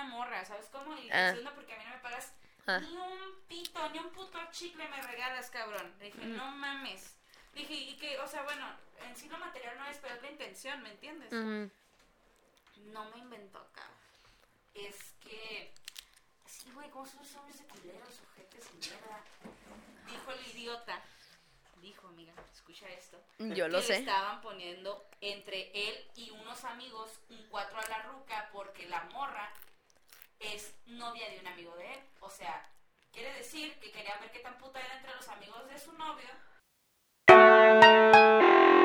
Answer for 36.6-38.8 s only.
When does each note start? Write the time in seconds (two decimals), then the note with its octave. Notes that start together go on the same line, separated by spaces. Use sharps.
37.29 F#4 A4 E5
37.82 A#5
38.14 G#5
38.41 F4 G4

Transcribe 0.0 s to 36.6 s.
morra, ¿sabes cómo? Y Ah. segundo, porque a mí no me pagas Ah. ni un pito, ni un puto chicle me regalas, cabrón. Le dije, Mm. no mames. Le dije, y que, o sea, bueno, en sí lo material no es, pero es la intención, ¿me entiendes? No me inventó acá. Es que, sí, güey, ¿cómo son los hombres de culeros, ojetes y mierda? Dijo el idiota. Dijo, amiga, escucha esto. Yo que lo le sé. estaban poniendo entre él y unos amigos un 4 a la ruca porque la morra es novia de un amigo de él. O sea, quiere decir que quería ver qué tan puta era entre los amigos de su novio